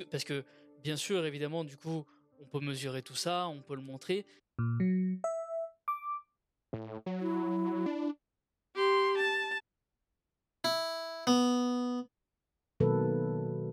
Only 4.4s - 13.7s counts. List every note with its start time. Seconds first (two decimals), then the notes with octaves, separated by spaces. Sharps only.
4.59 A#2
4.80 F#3
5.24 E5
5.88 D6
6.73 A2
7.06 F#3
7.21 E4
7.86 D4
8.75 G4 C6
9.18 A5
10.64 E4
11.27 B3
12.80 B2 D#3 F#3 A#3 A4 B4